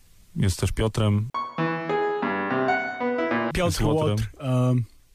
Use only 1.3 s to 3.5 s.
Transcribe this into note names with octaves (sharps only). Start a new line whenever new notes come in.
C#6
E3
G#4
G2
C3
F#5
B3
E4
A#2